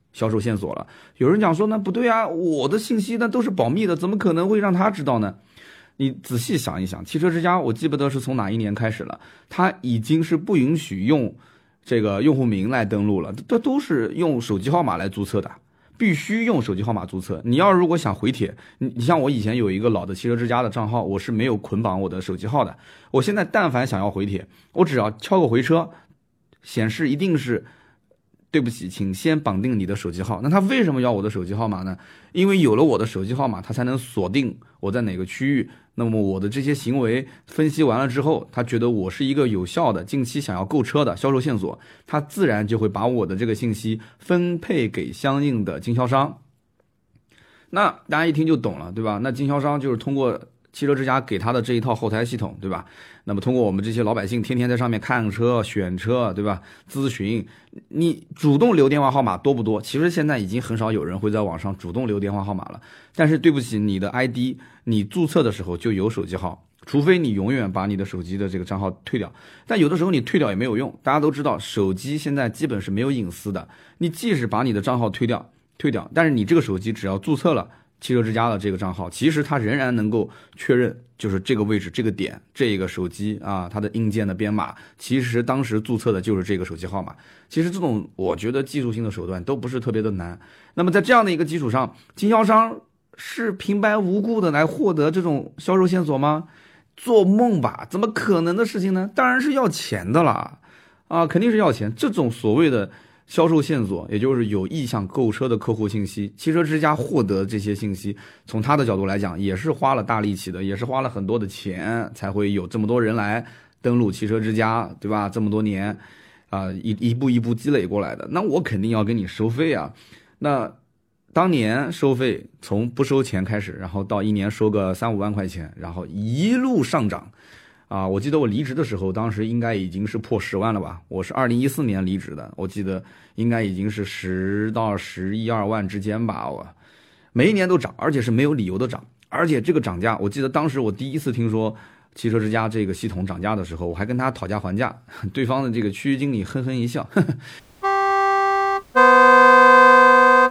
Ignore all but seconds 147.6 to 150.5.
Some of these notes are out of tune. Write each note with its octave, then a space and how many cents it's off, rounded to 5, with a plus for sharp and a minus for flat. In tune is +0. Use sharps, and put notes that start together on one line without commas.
G4 +0 C#6 -40
B3 +0 C5 -15